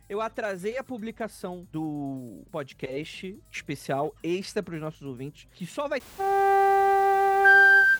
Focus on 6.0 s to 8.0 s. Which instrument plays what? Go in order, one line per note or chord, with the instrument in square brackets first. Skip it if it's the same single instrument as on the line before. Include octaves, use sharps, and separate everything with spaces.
[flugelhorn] G4
[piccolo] G6